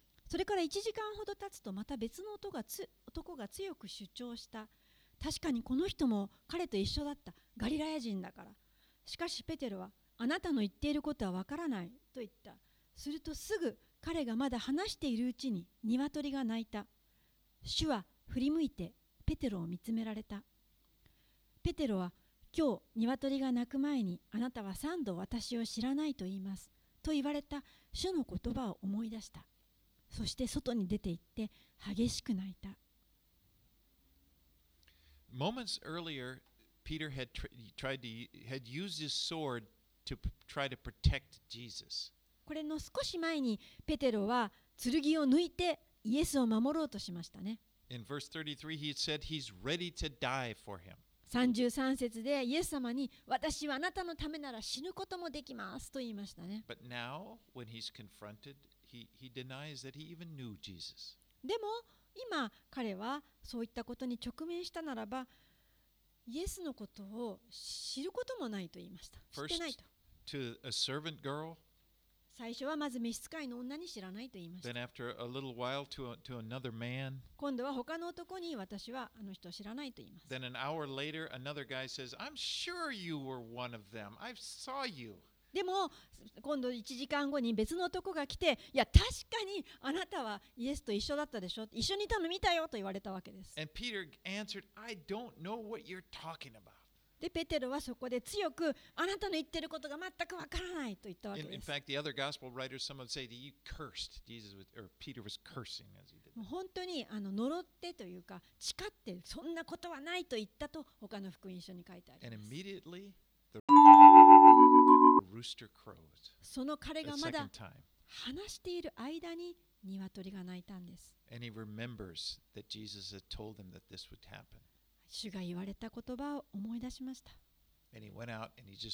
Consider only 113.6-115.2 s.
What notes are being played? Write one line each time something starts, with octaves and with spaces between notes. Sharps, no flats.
D4 B5
A5
G5
A5
F#4
B3 B5
F#4 C6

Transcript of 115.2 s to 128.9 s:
その彼がまだ話している間に鶏が鳴いたんです。And he remembers that Jesus had told them 主が言われた言葉を思い出しました。